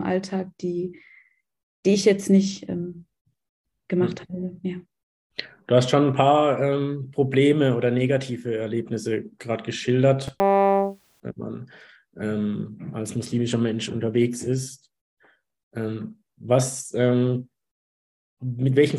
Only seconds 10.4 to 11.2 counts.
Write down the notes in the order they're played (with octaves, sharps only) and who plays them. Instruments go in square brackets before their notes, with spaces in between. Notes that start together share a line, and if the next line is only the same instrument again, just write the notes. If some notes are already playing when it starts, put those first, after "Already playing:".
Already playing: [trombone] G3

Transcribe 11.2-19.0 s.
wenn man ähm, als muslimischer Mensch unterwegs ist. Ähm, was, ähm, mit welchen